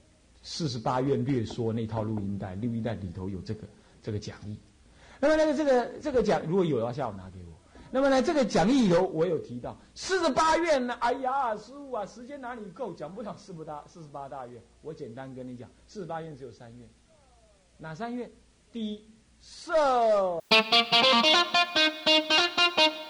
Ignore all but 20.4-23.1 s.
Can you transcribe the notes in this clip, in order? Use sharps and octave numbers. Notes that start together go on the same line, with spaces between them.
A3
A#3
A#3
C4
A#3
D#4
F4
F4
D#4
D#4
D#4
F4
F4
D#4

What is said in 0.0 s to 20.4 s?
四十八愿略说那套录音带？录音带里头有这个这个讲义。那么那个这个这个讲如果有的话，下午拿给我。那么呢，这个讲义里头我有提到四十八愿呢。哎呀，师傅啊，时间哪里够？讲不了四不大四十八大愿。我简单跟你讲，四十八愿只有三愿。哪三愿？第一，色